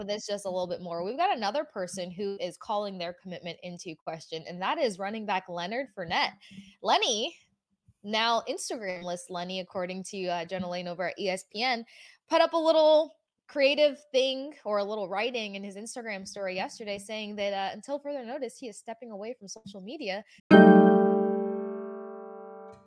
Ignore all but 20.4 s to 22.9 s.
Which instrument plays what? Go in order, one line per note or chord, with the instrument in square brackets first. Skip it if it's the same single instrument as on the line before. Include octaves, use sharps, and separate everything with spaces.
[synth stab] F#3 D#4 G6 [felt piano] G3 A3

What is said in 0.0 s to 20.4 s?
off of this just a little bit more, we've got another person who is calling their commitment into question, and that is running back Leonard Fournette. Lenny, now Instagram list Lenny, according to uh, Jenna Laine over at ESPN, put up a little creative thing or a little writing in his Instagram story yesterday saying that uh, until further notice, he is stepping away from social media.